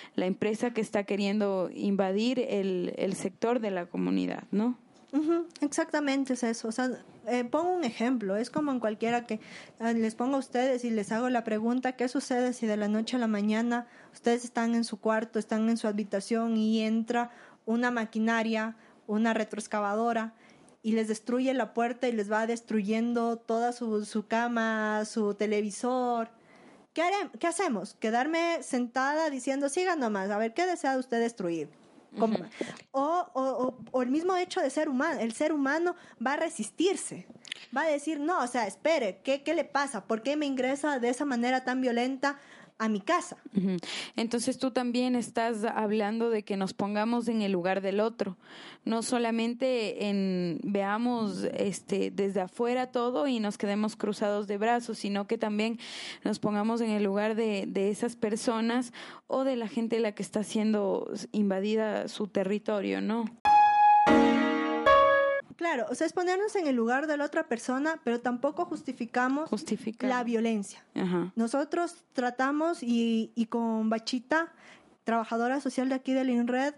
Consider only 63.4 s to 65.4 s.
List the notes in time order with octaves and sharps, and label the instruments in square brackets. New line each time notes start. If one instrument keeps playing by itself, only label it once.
[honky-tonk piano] G#5
A#3 C#4 D#4
[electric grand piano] C#5 D#5 C#6 [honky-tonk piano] G#6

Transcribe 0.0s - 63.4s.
la empresa que está queriendo invadir el, el sector de la comunidad, ¿no? Exactamente es eso. O sea, eh, pongo un ejemplo. Es como en cualquiera que eh, les pongo a ustedes y les hago la pregunta, ¿qué sucede si de la noche a la mañana ustedes están en su cuarto, están en su habitación y entra una maquinaria, una retroexcavadora y les destruye la puerta y les va destruyendo toda su, su cama, su televisor? ¿Qué, haré, ¿Qué hacemos? ¿Quedarme sentada diciendo, sigan nomás, a ver, ¿qué desea usted destruir? O, o, el mismo hecho de ser humano, el ser humano va a resistirse, va a decir, no, o sea, espere, ¿qué, qué le pasa? ¿Por qué me ingresa de esa manera tan violenta a mi casa. Entonces tú también estás hablando de que nos pongamos en el lugar del otro, no solamente en veamos este desde afuera todo y nos quedemos cruzados de brazos, sino que también nos pongamos en el lugar de, de esas personas o de la gente la que está siendo invadida su territorio, ¿no?